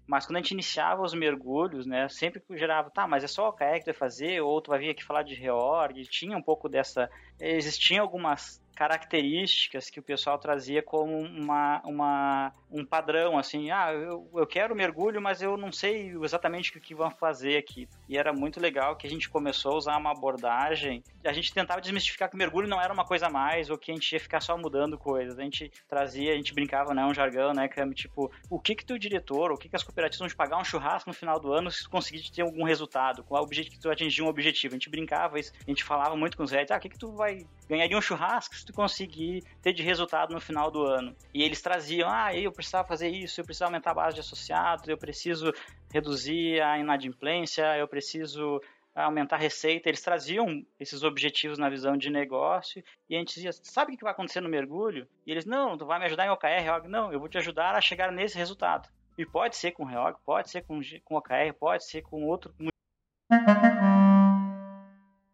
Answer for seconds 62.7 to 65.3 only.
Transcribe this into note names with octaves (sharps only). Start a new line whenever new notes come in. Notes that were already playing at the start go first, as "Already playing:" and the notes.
A#3
G#3
A#3
G3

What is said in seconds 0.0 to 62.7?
Mas quando a gente iniciava os mergulhos, né, sempre gerava, tá, mas é só o que vai fazer, ou tu vai vir aqui falar de reorg, tinha um pouco dessa... Existiam algumas características que o pessoal trazia como uma, uma, um padrão, assim, ah, eu, eu quero mergulho, mas eu não sei exatamente o que vão fazer aqui. E era muito legal que a gente começou a usar uma abordagem, a gente tentava desmistificar que o mergulho não era uma coisa a mais, ou que a gente ia ficar só mudando coisas. A gente trazia, a gente brincava, né, um jargão, né, que é tipo, o que que tu, diretor, o que que as cooperativas vão te pagar um churrasco no final do ano se tu conseguir ter algum resultado, com o objetivo que tu atingir um objetivo. A gente brincava a gente falava muito com os redes, ah, o que que tu vai ganhar de um churrasco tu conseguir ter de resultado no final do ano. E eles traziam, ah, eu precisava fazer isso, eu preciso aumentar a base de associados, eu preciso reduzir a inadimplência, eu preciso aumentar a receita. Eles traziam esses objetivos na visão de negócio e a gente dizia, sabe o que vai acontecer no mergulho? E eles, não, tu vai me ajudar em OKR? Eu, não, eu vou te ajudar a chegar nesse resultado. E pode ser com Reorg, pode ser com, com OKR, pode ser com outro, com